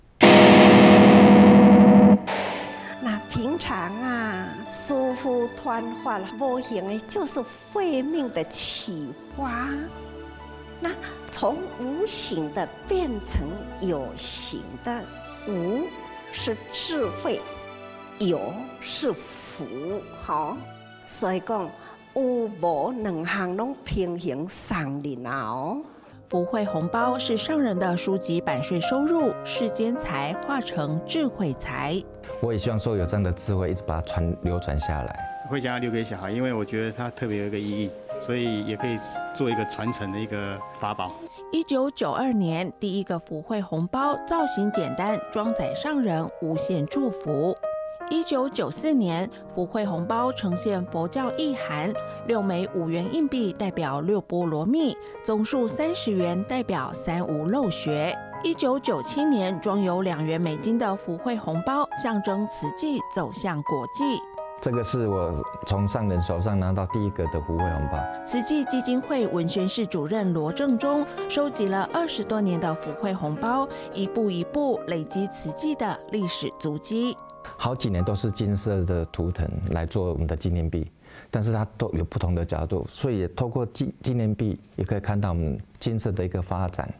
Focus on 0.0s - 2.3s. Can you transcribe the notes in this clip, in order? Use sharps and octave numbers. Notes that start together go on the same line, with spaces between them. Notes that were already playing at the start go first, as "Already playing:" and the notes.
G3 G#3 B3 D#4 F4